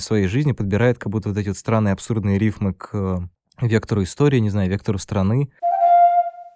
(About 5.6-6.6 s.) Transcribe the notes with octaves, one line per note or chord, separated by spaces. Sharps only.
F5
G5
F5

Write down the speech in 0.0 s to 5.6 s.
своей жизни подбирает как будто вот эти вот странные абсурдные рифмы к вектору истории, не знаю, вектору страны.